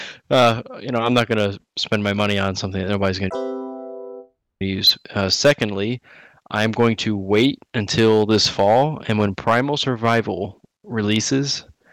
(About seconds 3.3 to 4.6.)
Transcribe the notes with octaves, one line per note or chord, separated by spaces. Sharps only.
C4 G4 B4 E5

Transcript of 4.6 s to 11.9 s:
to use. Uh, secondly, I'm going to wait until this fall, and when Primal Survival releases,